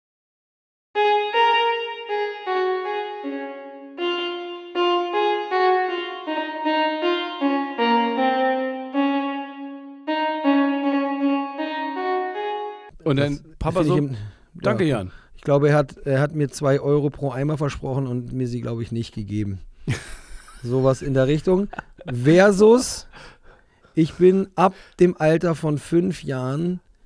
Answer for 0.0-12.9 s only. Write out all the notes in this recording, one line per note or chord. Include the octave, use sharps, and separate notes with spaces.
G#4
A#4
G#4
F#4
G#4
C#4
F4
F4
G#4
F#4
F4
D#4
D#4
F4
C#4
A#3
C4
C#4
D#4
C#4
C#4
C#4
D#4
F#4
G#4